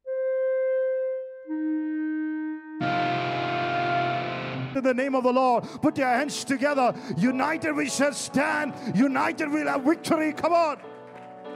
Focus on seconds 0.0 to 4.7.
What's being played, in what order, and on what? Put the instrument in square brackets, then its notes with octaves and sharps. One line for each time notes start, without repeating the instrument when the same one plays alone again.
[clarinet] C5
D#4
[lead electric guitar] C3 D#4 [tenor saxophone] F4